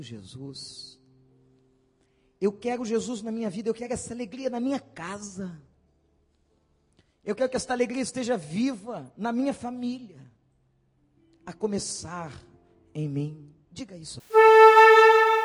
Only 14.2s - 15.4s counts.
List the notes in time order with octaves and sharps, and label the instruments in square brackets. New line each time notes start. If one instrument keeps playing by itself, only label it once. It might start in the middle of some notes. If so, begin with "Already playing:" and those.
[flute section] A4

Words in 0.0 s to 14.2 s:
Jesus. Eu quero Jesus na minha vida, eu quero essa alegria na minha casa. Eu quero que esta alegria esteja viva na minha família, a começar em mim. Diga isso